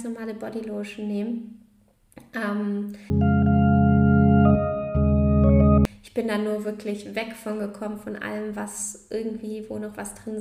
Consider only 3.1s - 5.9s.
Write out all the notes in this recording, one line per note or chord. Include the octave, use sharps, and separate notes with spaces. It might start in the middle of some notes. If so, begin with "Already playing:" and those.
Already playing: F2 C#3 G#3
F5
F5
D#5
D#2 C#3 G#3
C#5
D#5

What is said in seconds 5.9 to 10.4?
ich bin da nur wirklich weg von gekommen von allem, was irgendwie, wo noch was drin